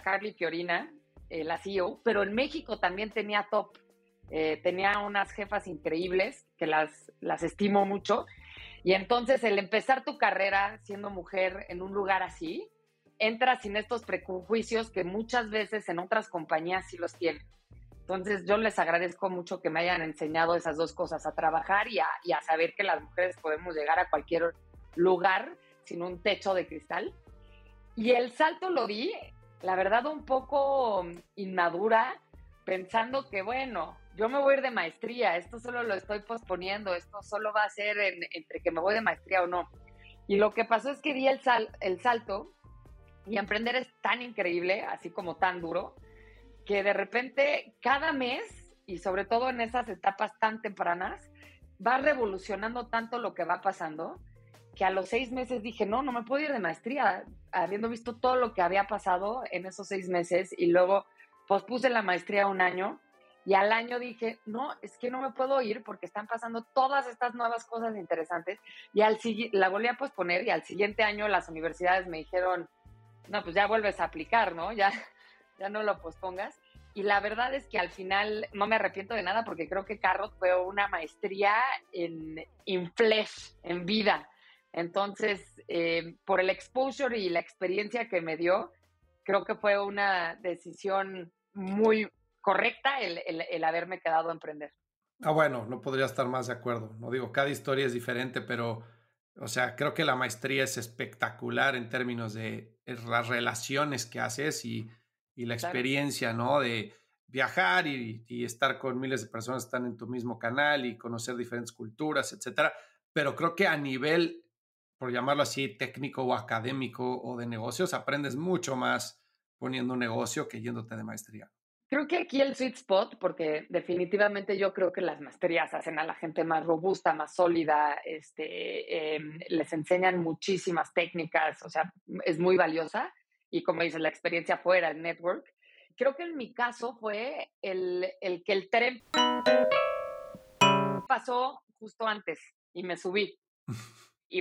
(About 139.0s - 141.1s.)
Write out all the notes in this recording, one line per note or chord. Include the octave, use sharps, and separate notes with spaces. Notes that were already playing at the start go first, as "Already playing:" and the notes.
B3 D#4 B5 E6
B3 C4 B4 C5 D#5
C#5 D5 E5
C#3 G3 E5 B5 D#7